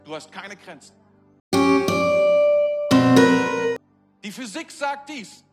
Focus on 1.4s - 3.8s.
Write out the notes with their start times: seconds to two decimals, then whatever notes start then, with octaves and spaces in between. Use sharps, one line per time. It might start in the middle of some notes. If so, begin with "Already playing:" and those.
1.53 C#4 G4
1.88 D5
2.91 B2 C4
3.16 A#4 B4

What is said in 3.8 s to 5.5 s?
Die Physik sagt dies.